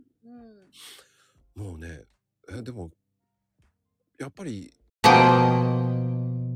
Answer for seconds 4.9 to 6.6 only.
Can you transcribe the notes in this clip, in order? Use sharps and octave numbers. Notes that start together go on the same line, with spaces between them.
B2 F3 A#3 D#5 G5